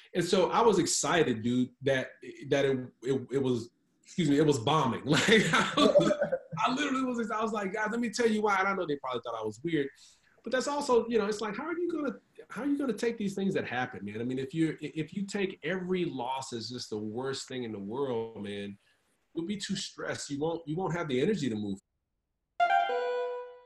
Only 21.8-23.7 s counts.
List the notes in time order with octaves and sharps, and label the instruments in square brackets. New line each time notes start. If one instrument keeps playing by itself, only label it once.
[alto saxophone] F5
G5
F5
B4